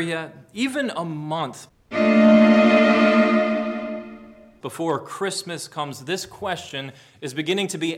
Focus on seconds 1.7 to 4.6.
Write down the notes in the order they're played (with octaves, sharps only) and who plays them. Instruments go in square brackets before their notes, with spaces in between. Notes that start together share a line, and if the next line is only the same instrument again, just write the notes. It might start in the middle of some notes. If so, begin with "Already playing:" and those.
[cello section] A3 A#3 D4 F4 D#5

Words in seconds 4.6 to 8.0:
before Christmas comes, this question is beginning to be